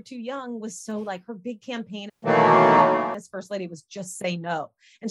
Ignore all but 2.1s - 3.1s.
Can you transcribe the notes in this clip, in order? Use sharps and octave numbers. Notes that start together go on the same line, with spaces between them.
B2 D#3 E3 F#3 A3 A#3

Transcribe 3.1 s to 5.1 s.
as first lady was just say no. And